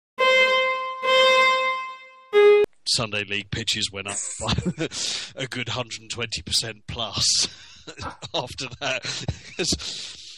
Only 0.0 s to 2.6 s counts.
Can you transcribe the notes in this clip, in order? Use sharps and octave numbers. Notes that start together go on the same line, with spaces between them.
C5
C5
G#4